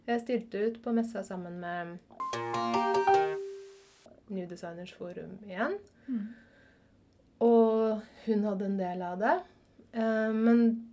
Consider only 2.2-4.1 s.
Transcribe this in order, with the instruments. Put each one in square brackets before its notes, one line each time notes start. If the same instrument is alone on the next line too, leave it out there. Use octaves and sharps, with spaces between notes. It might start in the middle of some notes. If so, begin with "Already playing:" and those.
Already playing: [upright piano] C6
[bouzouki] A#2
[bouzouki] A#3 [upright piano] C6
[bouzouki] G4 [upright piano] A#5
[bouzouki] G4 [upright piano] A#5
[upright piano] G5
[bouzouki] D#3